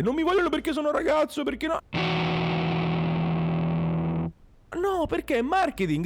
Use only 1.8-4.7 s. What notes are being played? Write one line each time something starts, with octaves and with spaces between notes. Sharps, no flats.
E2 A2 D#3 E3 F#4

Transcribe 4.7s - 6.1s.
No, perché è marketing.